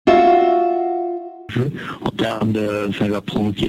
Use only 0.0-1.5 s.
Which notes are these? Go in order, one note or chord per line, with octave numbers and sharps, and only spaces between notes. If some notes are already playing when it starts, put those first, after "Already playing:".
F4 F#4 E5